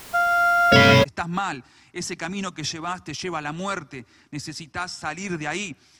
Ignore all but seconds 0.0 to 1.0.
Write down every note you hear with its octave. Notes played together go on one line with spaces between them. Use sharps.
F5
G2 C3 A3 C#5 B5